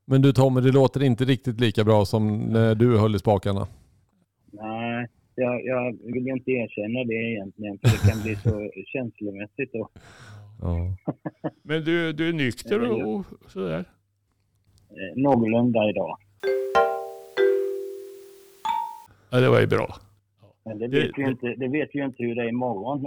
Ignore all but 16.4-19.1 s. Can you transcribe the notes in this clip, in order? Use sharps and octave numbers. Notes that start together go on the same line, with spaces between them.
G4 C5
A#4 D5 E5 G5 C6 F6
F4 G4 B4
A5 A#5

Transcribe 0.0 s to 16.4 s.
Men du Tommy, det låter inte riktigt lika bra som när du höll i spakarna. Nej, jag, jag vill inte erkänna det egentligen för det kan bli så känslomässigt då. Ja. Men du, du är nykter och, och sådär? Eh, någorlunda idag.